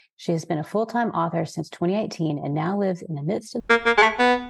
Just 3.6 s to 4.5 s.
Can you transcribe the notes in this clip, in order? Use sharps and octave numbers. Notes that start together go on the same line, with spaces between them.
A#3
A#3
G#3
A3
B3